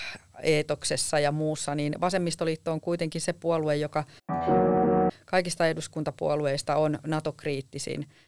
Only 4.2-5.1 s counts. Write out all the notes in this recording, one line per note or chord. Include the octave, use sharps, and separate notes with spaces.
E2
D#3 F#3 A#3
E2
D#3 F#3 A#3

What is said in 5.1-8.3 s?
kaikista eduskuntapuolueista on NATO-kriittisin